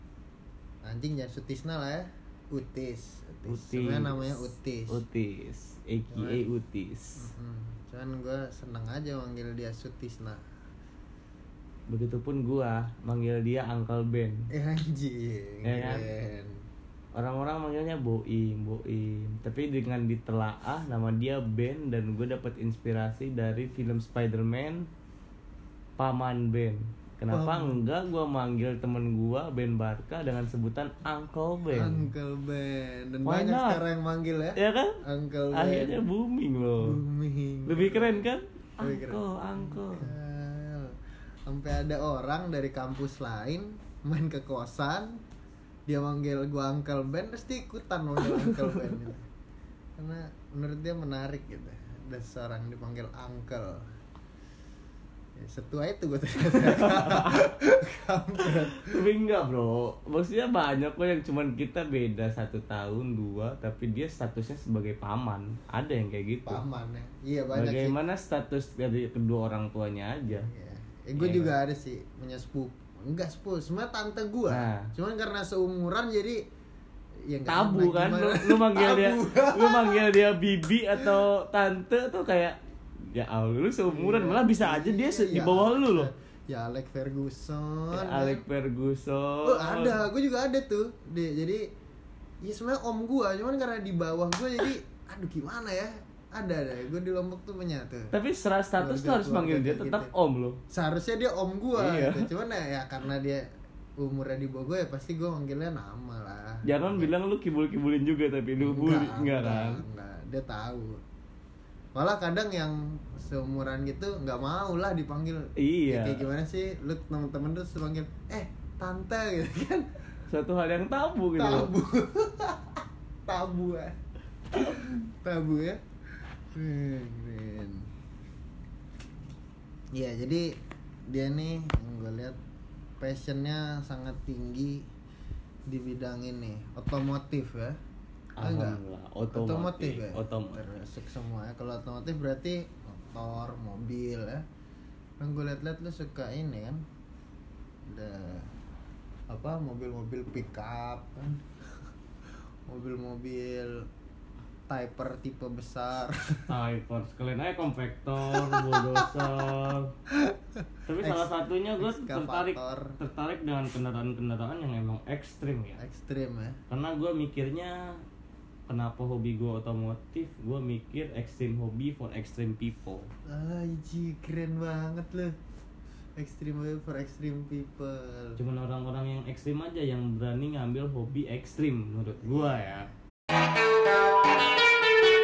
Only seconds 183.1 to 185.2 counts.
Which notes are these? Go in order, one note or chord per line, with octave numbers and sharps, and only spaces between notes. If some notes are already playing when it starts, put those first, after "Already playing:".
D#2
A3
G3
F#2
B3
A#4
A4
F#4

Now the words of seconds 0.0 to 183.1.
anjing jangan Sutisna lah ya Utis. Utis. Sebenarnya namanya Utis. Utis. AKA Utis. Hmm. Cuman gue seneng aja manggil dia Sutisna. Begitupun gua manggil dia Uncle Ben. Eh anjing. Ya kan? Orang-orang manggilnya Boim, Boim. Tapi dengan ditelaah nama dia Ben dan gue dapat inspirasi dari film Spider-Man Paman Ben. Kenapa oh. enggak gue manggil temen gue Ben Barka dengan sebutan Uncle Ben? Uncle Ben. Dan Why banyak not? sekarang yang manggil ya. Ya kan? Uncle Ben. Akhirnya booming loh. Booming. Lebih keren kan? Lebih uncle, keren. Uncle. Sampai ada orang dari kampus lain main ke kosan, dia manggil gue Uncle Ben, pasti ikutan manggil Uncle Ben. Gitu. Karena menurut dia menarik gitu. Ada seorang dipanggil Uncle setua itu gue tapi enggak bro maksudnya banyak kok yang cuman kita beda satu tahun dua tapi dia statusnya sebagai paman ada yang kayak gitu paman ya iya banyak bagaimana sih. status dari kedua orang tuanya aja iya. eh, gue ya, juga kan? ada sih punya sepupu enggak sepupu sebenarnya tante gue nah. cuman karena seumuran jadi ya tabu kan lu, lu manggil tabu. dia lu manggil dia bibi atau tante tuh kayak ya Allah lu seumuran malah bisa aja dia di iya. bawah lu loh. Ya Alex Ferguson ya, Alex Ferguson. Oh ada gue juga ada tuh. Dia jadi ya sebenarnya om gue cuman karena di bawah gue jadi aduh gimana ya? Ada ada gue di lombok tuh punya tuh. Tapi secara status tuh harus panggil dia tetap gitu. om loh. Seharusnya dia om gue iya. gitu. cuman ya, ya karena dia umurnya di bawah gue ya pasti gue manggilnya nama lah. Jangan gitu. bilang lu kibul kibulin juga tapi lu enggak, enggak, enggak kan? enggak, dia tahu malah kadang yang seumuran gitu nggak mau lah dipanggil. Iya. Kayak gimana sih? Lu teman-teman tuh panggil eh tante gitu kan. Satu hal yang tabu gitu tabu. Tabu ya tabu ya. Keren Iya jadi dia nih yang gue lihat passionnya sangat tinggi di bidang ini. Otomotif ya Alhamdulillah. Otomotif. otomotif ya. Otomotif. Termasuk semua ya. Kalau otomotif berarti motor, mobil ya. Kan gue liat-liat lu suka ini kan. Ada apa mobil-mobil pickup kan. Mobil-mobil Typer tipe besar. Typer, sekalian aja kompaktor, bulldozer. Tapi salah satunya gue tertarik tertarik dengan kendaraan-kendaraan yang emang ekstrim ya. Ekstrim ya. Karena gue mikirnya kenapa hobi gue otomotif? Gue mikir extreme hobby for extreme people. Aji keren banget loh. Extreme hobby for extreme people. Cuman orang-orang yang ekstrim aja yang berani ngambil hobi ekstrim menurut gue ya.